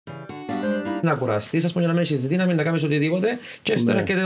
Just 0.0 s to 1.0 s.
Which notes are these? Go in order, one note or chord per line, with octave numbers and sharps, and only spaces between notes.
C#3 E3 G3
D3 F#4
G2 G3 B3 D4 F#4 E5 F5
G#3 C5
A#3 D#4 E4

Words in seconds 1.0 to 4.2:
να κουραστείς, ας πούμε, για να μην έχεις δύναμη να κάνεις οτιδήποτε, και στο έρχεται